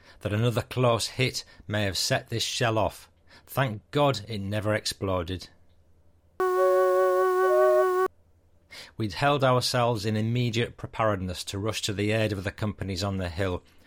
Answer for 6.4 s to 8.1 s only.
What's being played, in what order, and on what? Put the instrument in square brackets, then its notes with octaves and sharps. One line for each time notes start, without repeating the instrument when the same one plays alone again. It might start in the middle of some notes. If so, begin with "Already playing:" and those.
Already playing: [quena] F#4
[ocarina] C#5
C#5
D#5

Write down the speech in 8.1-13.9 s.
We'd held ourselves in immediate preparedness to rush to the aid of the companies on the hill,